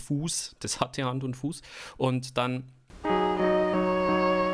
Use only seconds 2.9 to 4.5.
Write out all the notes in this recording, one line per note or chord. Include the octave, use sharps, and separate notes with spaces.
F#3 D#4 G#4
F#3 D#4 D#5
F#3 D#4 C#5
F#3 D#4